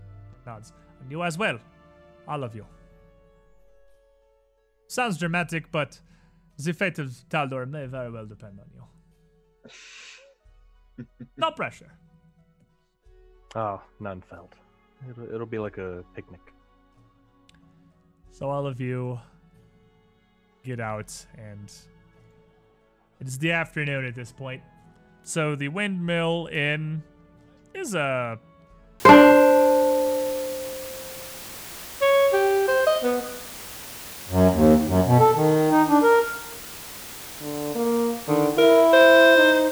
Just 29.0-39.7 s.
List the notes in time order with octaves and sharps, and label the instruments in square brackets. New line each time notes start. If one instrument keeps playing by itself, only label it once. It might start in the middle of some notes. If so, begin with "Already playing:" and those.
[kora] D4 C5
[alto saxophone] C#5
G4
C5
D#5
B3
[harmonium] F#2
D#2
F#2
B2
A4
D#3
D#4
D4
A#4
[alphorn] D3
A#3
[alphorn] D3 [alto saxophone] D#3
[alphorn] E4 [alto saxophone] A#4
[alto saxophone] C5
[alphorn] D#4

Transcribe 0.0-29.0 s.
Nods. And you as well. All of you. Sounds dramatic, but the fate of Taldor may very well depend on you. no pressure. Oh, none felt. It'll, it'll be like a picnic. So all of you get out and It's the afternoon at this point. So the windmill inn is a